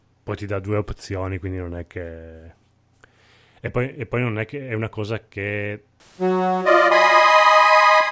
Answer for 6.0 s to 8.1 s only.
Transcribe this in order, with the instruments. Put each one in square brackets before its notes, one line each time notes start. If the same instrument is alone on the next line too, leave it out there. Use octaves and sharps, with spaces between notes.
[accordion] F#3
F4 D5 D#5
D#5 G#5 B5 C6 D#6